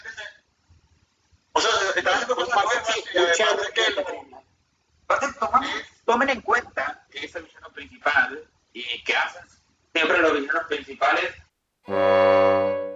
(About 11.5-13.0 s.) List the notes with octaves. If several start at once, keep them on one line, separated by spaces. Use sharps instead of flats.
G2 B4 C#5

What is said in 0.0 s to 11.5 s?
O sea, están haciendo cosas nuevas que tomen en cuenta que es el villano principal y que hacen siempre los villanos principales,